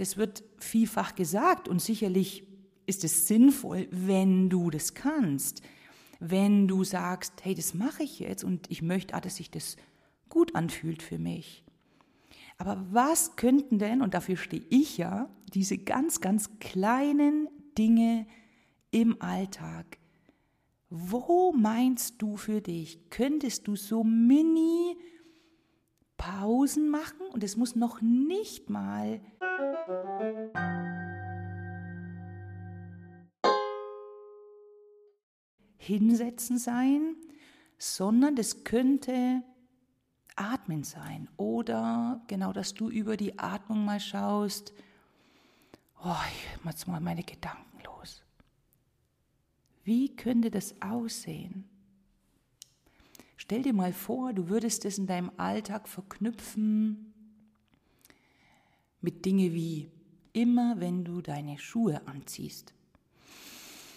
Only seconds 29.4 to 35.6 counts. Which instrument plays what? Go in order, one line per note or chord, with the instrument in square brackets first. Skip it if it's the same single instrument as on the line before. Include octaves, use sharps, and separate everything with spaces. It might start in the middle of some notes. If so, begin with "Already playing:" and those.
[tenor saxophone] F#4
C#4
E4
F#3
G3
A3
A3
[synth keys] G2 F3 F#5 G6 A#6
[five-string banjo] G#4 C5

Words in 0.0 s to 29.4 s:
Das wird vielfach gesagt und sicherlich ist es sinnvoll, wenn du das kannst. Wenn du sagst, hey, das mache ich jetzt und ich möchte, ah, dass sich das gut anfühlt für mich. Aber was könnten denn, und dafür stehe ich ja, diese ganz, ganz kleinen Dinge im Alltag, wo meinst du für dich, könntest du so mini Pausen machen und es muss noch nicht mal